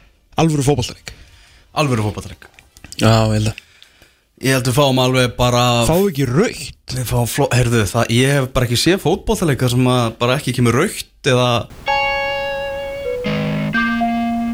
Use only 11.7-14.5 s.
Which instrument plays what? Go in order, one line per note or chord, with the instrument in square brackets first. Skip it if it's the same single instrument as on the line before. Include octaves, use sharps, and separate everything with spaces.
[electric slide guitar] C#5 [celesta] G#5 A5 G#6
[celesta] B4
[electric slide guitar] D#3 G#3
[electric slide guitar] A#3 [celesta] D6 G6
[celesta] F5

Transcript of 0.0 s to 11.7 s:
alvöru fótballtæk Alvöru fótballtæk Já, ég held að. Ég held við fáum alveg bara ekki raukt Við fáum fló, herðu það, ég hef bara ekki séð fótbollaleika sem að bara ekki kemur raukt eða